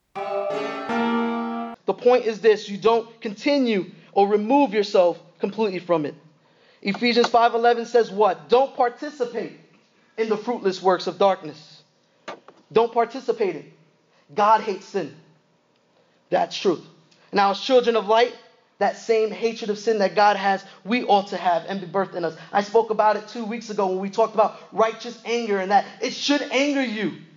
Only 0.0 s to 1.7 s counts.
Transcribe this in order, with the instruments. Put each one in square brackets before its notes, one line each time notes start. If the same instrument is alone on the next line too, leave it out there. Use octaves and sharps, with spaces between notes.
[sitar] G3 [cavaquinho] G4 E5
[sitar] A3 C#4 G#4
[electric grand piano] A#3 [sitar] E4 [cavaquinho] G4 F5 A5